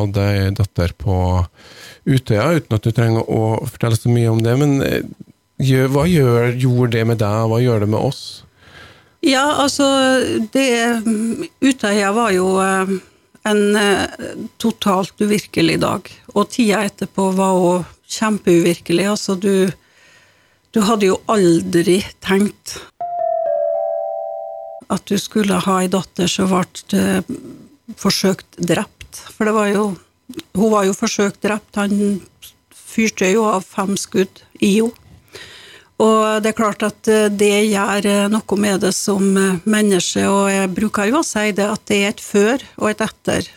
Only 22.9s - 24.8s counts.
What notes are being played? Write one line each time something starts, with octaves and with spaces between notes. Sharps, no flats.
F5
E5
D5
E5
G5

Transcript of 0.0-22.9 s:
hadde ei datter på Utøya, uten at du trenger å fortelle så mye om det. Men hva gjør, gjorde det med deg, hva gjør det med oss? Ja, altså det Utøya var jo en eh, totalt uvirkelig dag. Og tida etterpå var òg kjempeuvirkelig. Altså, du, du hadde jo aldri tenkt